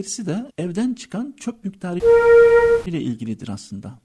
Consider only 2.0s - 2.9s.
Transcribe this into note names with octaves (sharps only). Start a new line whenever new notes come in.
A#4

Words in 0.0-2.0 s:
birisi de evden çıkan çöp miktarı